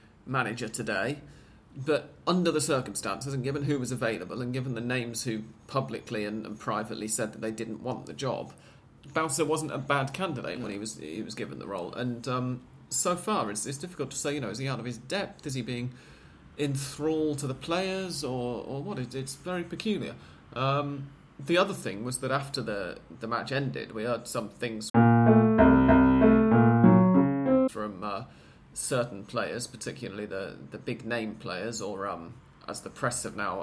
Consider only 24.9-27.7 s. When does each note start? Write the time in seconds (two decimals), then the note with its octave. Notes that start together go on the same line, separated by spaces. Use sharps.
24.94 A#2
25.26 A3
25.58 C2
25.88 C2
26.21 A3
26.51 A#2
26.84 F#3
27.14 C#3
27.46 C4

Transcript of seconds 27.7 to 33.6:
from uh, certain players, particularly the the big name players, or um, as the press have now,